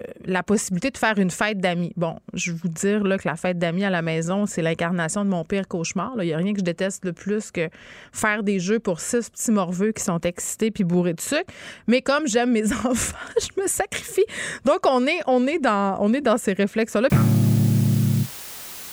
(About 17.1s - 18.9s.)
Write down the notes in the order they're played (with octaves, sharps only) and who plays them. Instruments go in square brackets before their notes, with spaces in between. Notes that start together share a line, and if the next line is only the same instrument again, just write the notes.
[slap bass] A2 C#3 F#3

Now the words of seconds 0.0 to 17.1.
la possibilité de faire une fête d'amis? Bon, je vais vous dire là, que la fête d'amis à la maison, c'est l'incarnation de mon pire cauchemar. Il n'y a rien que je déteste le plus que faire des jeux pour six petits morveux qui sont excités puis bourrés de sucre. Mais comme j'aime mes enfants, je me sacrifie. Donc, on est, on est, dans, on est dans ces réflexes-là.